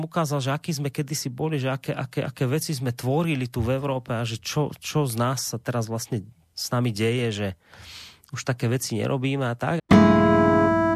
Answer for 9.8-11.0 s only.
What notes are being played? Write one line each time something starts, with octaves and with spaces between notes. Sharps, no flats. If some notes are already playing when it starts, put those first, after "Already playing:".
A#1 G2 C#3 G#3 A3 E4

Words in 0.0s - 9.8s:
ukázal, že aký sme kedysi boli, že aké, aké, aké veci sme tvorili tu v Európe a že čo, čo z nás sa teraz vlastne s nami deje, že už také veci nerobíme a tak.